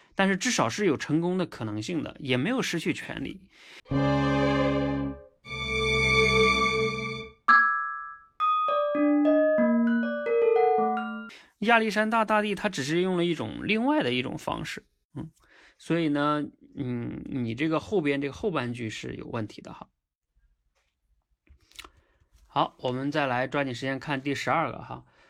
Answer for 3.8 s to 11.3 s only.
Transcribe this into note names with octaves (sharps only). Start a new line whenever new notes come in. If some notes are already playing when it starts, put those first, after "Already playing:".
C#2 C#3 G#4 C5 D5
C2 A3 D6 C#7
D6 E6 G#6
D#6
D5
D4
D#5
A#3
F#6
D5
A#4
A4
F#5
A3
F6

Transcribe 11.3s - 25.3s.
亚历山大大帝他只是用了一种另外的一种方式，嗯，所以呢，嗯，你这个后边这个后半句是有问题的哈。好，我们再来抓紧时间看第十二个哈。